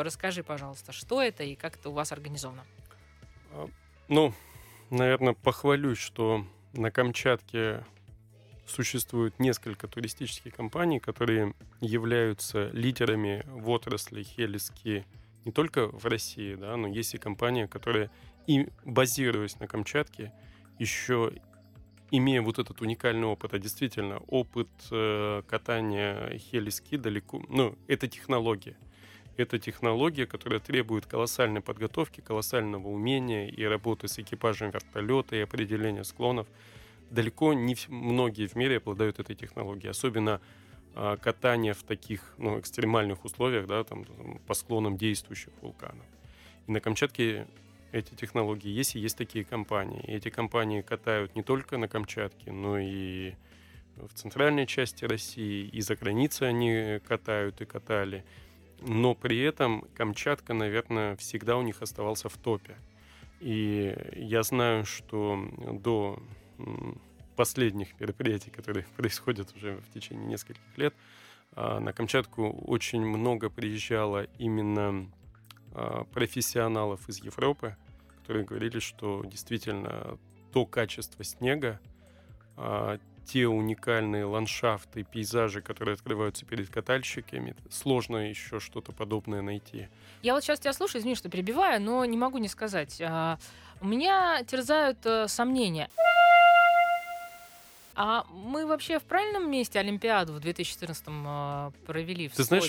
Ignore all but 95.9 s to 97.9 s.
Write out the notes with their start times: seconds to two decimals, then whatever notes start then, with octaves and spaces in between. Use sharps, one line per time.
95.98 E5
96.04 F5